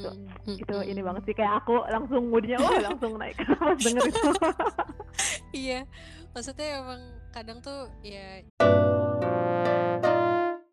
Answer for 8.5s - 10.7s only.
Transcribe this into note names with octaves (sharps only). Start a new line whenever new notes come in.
G2 A#2 C4 D4 F#4 B4 E5
F3 F#4
D5 E5
D#4 F4 D5 D#5